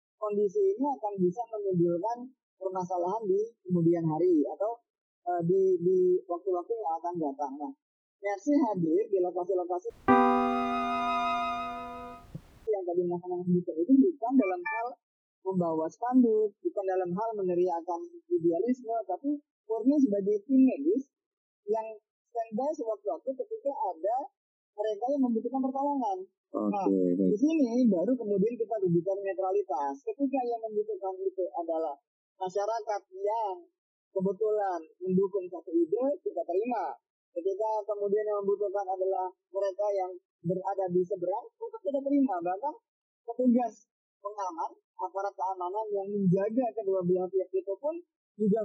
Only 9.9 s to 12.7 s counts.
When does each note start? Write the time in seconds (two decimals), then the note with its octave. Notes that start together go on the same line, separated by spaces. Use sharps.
10.08 B3 G4 F5 D#6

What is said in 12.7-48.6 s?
yang tadi Mas sebutkan itu bukan dalam hal membawa spanduk, bukan dalam hal meneriakan idealisme, tapi murni sebagai tim medis yang standby sewaktu-waktu ketika ada mereka yang membutuhkan pertolongan. Okay, nah, di sini baru kemudian kita rujukan netralitas. Ketika yang membutuhkan itu adalah masyarakat yang kebetulan mendukung satu ide, kita terima. Ketika kemudian yang membutuhkan adalah mereka yang berada di seberang, kita tidak terima. Bahkan petugas pengaman, aparat keamanan yang menjaga kedua belah pihak itu pun juga